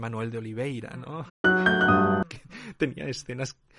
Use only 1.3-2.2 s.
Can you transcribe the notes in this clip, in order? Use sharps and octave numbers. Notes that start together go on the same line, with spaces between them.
F#3 F#6
A3 G6
F#6
G2 D#6